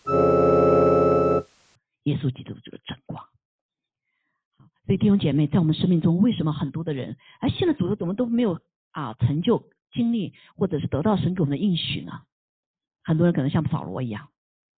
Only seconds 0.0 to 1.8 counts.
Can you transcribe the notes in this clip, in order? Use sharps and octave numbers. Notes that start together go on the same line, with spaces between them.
F2 C#3 E6